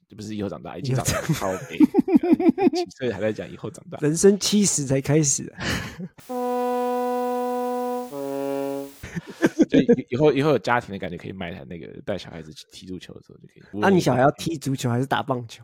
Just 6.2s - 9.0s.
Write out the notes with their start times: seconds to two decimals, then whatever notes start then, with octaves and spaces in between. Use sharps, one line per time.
6.31 B3
8.12 C#3